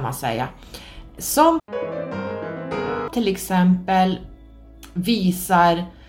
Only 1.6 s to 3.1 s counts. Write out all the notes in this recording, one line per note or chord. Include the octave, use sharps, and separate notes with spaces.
G#3 B4 C#5
E3
C5 D5
C4
G2 A#4 C5
G#3
E3
C4
G1 G#4 A#4
D3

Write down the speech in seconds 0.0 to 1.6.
man säga. Som